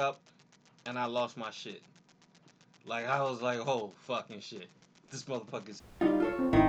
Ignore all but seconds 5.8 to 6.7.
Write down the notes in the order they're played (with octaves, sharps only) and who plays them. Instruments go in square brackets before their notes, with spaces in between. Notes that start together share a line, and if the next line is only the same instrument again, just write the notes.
[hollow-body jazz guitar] G3 D#4 F4
F4 A4 C#5
[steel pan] C4
[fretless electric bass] G#1 [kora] D#3 [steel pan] E4